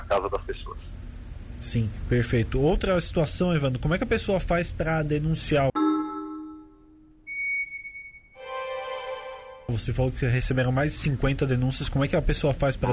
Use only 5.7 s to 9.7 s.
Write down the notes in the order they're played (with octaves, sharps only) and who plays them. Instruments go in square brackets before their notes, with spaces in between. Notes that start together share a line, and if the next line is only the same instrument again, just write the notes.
[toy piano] D#4 G4 E6
[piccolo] C#7
[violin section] A4 B4 C5 D5 G5